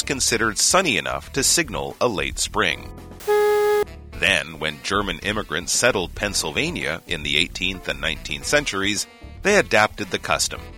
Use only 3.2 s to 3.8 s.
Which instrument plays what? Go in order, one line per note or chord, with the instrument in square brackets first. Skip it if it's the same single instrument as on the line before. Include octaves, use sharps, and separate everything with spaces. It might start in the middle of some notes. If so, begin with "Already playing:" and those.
[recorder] G#4